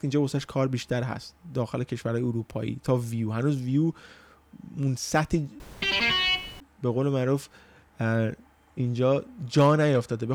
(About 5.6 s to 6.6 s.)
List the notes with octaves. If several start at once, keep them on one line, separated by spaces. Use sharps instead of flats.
G4
G3
A#3
F#4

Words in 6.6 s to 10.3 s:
به قول معروف اینجا جا نیافتاده. به